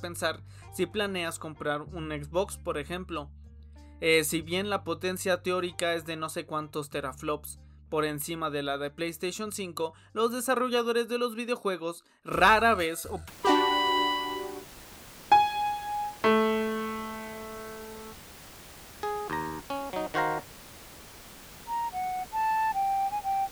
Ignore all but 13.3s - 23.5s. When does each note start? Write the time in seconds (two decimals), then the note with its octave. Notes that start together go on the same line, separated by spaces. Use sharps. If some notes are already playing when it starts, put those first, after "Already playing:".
13.45 D4 F#4 G4 B5
15.32 G#5
16.24 A3
19.03 G#4
19.30 D#2 A#5
19.70 C#4
19.93 F#3 D#4
20.14 D#3 F#4 C5 F5 A#5
21.68 A#5
21.93 F#5
22.32 A5
22.74 G5
23.11 G#5
23.24 G5